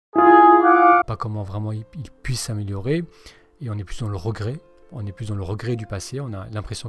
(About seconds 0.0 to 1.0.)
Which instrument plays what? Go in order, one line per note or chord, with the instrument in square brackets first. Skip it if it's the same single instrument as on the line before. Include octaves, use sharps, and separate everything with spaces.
[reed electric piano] E4 F4 [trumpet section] G#4
[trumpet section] F5 F#5 D6